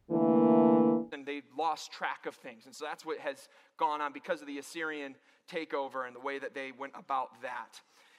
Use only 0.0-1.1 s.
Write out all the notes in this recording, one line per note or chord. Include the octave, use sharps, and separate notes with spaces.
D3 E3 A3 A#3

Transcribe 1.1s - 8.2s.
and they lost track of things. And so that's what has gone on because of the Assyrian takeover and the way that they went about that.